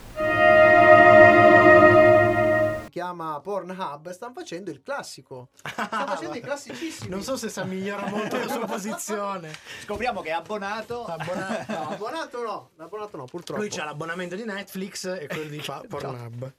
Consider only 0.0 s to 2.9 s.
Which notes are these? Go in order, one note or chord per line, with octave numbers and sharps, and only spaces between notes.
A2 D#4 F4 D#5 F5